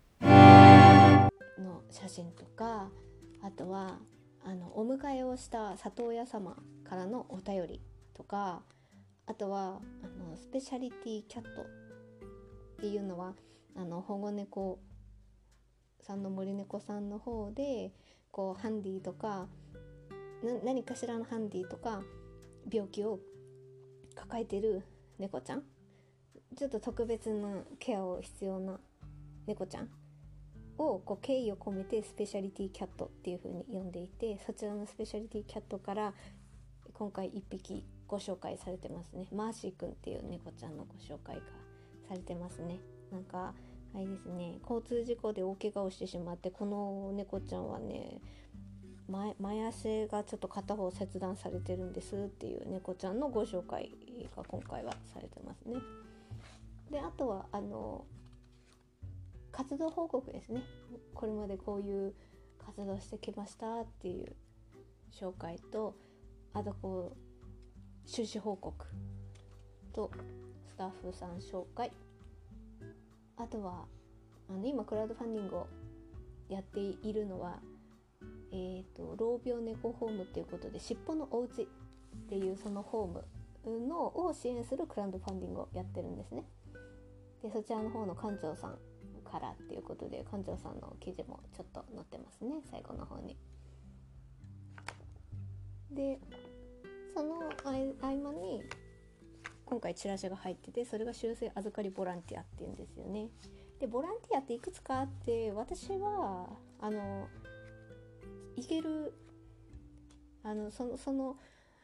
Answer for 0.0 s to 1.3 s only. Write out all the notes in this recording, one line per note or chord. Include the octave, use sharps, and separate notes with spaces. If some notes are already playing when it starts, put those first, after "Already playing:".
G2 B2 D4 F4 G4 C#6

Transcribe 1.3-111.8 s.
の写真とかあとはあのお迎えをした里親様からのお便りとかあとはあのスペシャリティキャットっていうのはあの保護猫さんの森猫さんの方でこうハンディとか何かしらのハンディとか病気を抱えてる猫ちゃんちょっと特別なケアを必要な猫ちゃんをこう敬意を込めてスペシャリティキャットっていう風に呼んでいてそちらのスペシャリティキャットから 今回1匹ご紹介されてますね。マーシーくんっていう猫ちゃんのご紹介がされてますねなんかあれですね交通事故で大怪我をしてしまってこの猫ちゃんはね前前足がちょっと片方切断されてるんですっていう猫ちゃんのご紹介が今回はされてますね。であとはあの活動報告ですねこれまでこういう活動してきましたっていう紹介とあとこう収支報告とタッフさん紹介あとはあの今クラウドファンディングをやっているのは、えーと、老病猫ホームっていうことで尻尾のおうちっていうそのホームのを支援するクラウドファンディングをやってるんですね。でそちらの方の館長さんからっていうことで館長さんの記事もちょっと載ってますね最後の方に。でその合間に今回チラシが入っててそれが修正預かりボランティアっていうんですよね。でボランティアっていくつかあって私はあの行けるあのそのその、